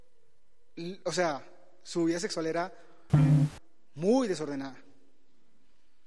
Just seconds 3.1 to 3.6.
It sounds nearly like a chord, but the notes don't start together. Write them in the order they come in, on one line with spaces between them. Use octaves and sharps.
D3 C4 D#3